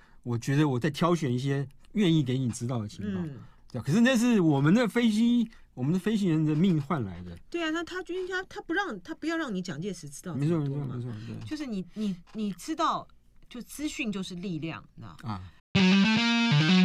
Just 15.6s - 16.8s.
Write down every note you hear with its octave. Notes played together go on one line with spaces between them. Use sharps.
G3
F#3
G3
A3
A#3
D3
D#3
F#3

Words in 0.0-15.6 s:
我觉得我在挑选一些愿意给你知道的情报。嗯，对，可是那是我们的飞机，我们的飞行员的命换来的。对啊，那他军他他不让他不要让你蒋介石知道，没错没错没错，对，就是你你你知道，就资讯就是力量，那啊，